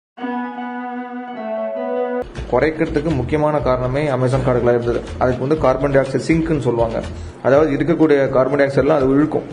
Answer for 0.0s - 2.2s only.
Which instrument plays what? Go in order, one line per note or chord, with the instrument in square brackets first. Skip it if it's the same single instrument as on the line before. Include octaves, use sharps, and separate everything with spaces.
[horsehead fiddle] B3 [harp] F#5
[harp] G#5
G#5
[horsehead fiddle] B3 [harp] F#5
[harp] F#5
[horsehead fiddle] A3 [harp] E5
[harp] C#5
[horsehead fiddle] B3 [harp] B4
[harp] B4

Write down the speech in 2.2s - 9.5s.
குறைக்கிறதுக்கு முக்கியமான காரணமே அமேசான் காடுகளாக இருந்தது. அதுக்கு வந்து கார்பன் டை ஆக்சைடு சிங்க்னு சொல்லுவாங்க. அதாவது இருக்கக்கூடிய கார்பன் டை ஆக்சைடெலாம் அது இழுக்கும்.